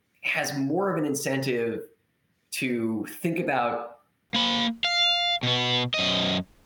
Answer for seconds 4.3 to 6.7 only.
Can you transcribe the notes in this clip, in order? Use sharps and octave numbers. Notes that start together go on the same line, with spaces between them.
A#3 B5
F5
B2 B3
F#2 D#5